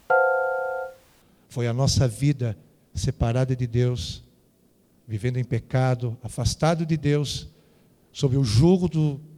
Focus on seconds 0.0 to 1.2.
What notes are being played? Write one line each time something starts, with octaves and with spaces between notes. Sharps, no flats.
B4 C5 F5 F#5 A5 F6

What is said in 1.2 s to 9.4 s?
foi a nossa vida separada de Deus, vivendo em pecado, afastado de Deus, sob o jugo do,